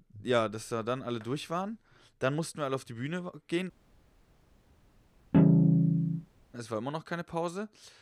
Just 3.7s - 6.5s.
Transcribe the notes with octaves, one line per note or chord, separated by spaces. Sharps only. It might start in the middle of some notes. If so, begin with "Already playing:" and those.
C#3 E3 G3 C#4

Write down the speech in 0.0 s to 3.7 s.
ja, dass da dann alle durch waren. Dann mussten wir alle auf die Bühne gehen.